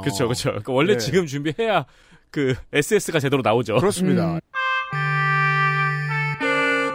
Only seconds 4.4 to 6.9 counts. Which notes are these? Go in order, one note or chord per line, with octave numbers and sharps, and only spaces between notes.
C5 D6
D3 G4 A6
A4
C#4 D4 A#4 C5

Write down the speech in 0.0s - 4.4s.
그렇죠, 그렇죠. 그러니까 원래 네. 지금 준비해야 그 SS가 제대로 나오죠. 그렇습니다.